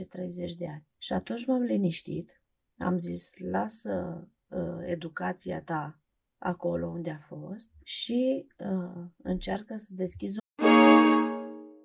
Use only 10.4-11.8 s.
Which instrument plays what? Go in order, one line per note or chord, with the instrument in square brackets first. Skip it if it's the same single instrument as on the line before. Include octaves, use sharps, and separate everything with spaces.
[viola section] A#3 D#4 G#4 C#5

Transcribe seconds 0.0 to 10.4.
30 de ani. Și atunci m-am liniștit, am zis, lasă uh, educația ta acolo unde a fost și uh, încearcă să deschizi